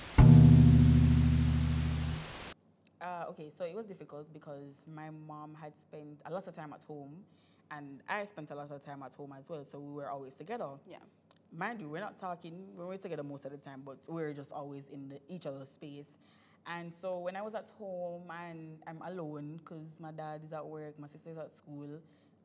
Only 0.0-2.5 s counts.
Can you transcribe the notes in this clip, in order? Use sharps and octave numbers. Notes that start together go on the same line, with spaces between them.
D#2 B2